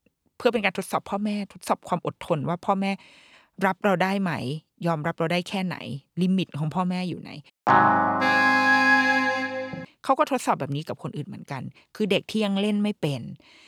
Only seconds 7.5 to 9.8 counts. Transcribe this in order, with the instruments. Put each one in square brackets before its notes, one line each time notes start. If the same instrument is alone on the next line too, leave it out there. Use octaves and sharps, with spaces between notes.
[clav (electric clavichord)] G#2 C3 F#3
[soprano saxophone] C4 [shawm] G#5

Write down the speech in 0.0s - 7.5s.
เพื่อเป็นการทดสอบพ่อแม่ทดสอบความอดทนว่าพ่อแม่รับเราได้ไหมยอมรับเราได้แค่ไหน limit ของพ่อแม่อยู่ไหน